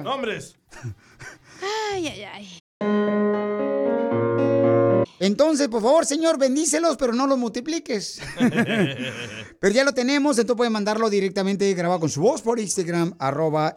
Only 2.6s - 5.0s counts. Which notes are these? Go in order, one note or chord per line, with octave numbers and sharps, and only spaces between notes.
G#3
G#3
G#4
C#4
A#3
A#2
C#4
A#2
G3